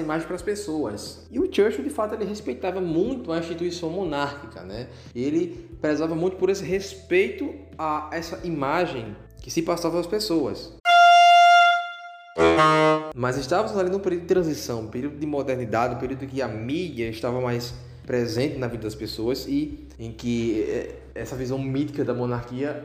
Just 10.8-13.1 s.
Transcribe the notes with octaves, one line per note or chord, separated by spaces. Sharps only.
F5
E2
D#3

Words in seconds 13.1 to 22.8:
Mas estávamos ali num período de transição, período de modernidade, período que a mídia estava mais presente na vida das pessoas e em que eh, essa visão mítica da monarquia